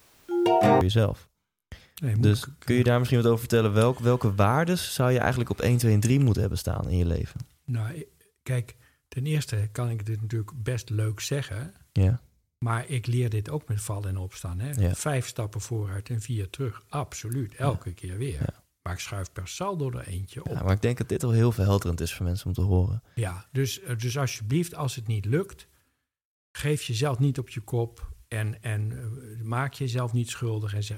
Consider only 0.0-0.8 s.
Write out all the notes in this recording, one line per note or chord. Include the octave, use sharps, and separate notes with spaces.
F4 G#5
A#4 E5 F#5
G#2 C3 A#3